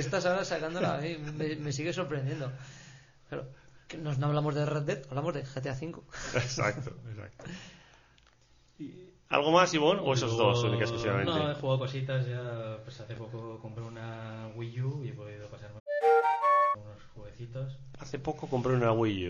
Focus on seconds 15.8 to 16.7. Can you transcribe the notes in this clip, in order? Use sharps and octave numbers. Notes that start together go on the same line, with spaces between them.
D5
A#4 G5
G5 A#5
D5 C#6